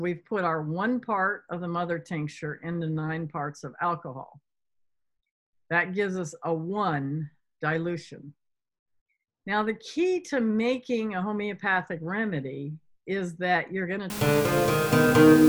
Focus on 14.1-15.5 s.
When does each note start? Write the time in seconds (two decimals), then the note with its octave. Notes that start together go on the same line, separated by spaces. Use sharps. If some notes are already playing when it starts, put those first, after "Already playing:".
Already playing: G#3
14.21 D3
14.45 F3
14.68 D#3
14.92 D#3 B3
15.15 D#3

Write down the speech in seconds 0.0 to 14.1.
we've put our one part of the mother tincture into nine parts of alcohol. That gives us a 1 dilution. Now, the key to making a homeopathic remedy is that you're going to